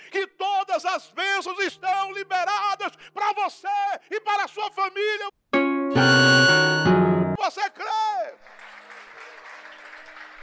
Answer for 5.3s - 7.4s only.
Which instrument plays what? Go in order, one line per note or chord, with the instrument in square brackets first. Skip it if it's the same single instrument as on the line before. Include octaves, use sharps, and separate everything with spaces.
[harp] C#4 F4 C#5
[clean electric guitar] C3 B3 A#4 [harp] A4 G5 F6 [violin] C#5 F#6
[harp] D#3 [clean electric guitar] F#4
[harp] F#2 [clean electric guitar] F3 F#3 G#4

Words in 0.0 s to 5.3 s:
que todas as bênçãos estão liberadas para você e para a sua família.